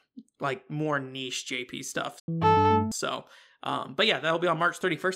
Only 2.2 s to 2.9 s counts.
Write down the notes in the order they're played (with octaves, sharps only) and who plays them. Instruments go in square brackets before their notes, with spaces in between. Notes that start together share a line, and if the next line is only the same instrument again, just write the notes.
[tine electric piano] E3
[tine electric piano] G2 [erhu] A4
[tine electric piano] G2
A3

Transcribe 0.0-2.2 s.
like more niche JP stuff.